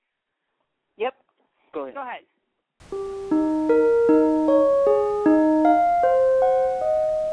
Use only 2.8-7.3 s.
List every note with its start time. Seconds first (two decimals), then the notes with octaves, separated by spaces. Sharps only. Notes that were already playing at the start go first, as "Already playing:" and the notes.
2.92 G4
3.31 D#4
3.69 A#4
4.09 D#4
4.48 C#5
4.87 G#4
5.26 D#4
5.65 F5
6.03 C5
6.42 F#5
6.81 D#5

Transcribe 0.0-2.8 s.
Yep. Go ahead. Go ahead.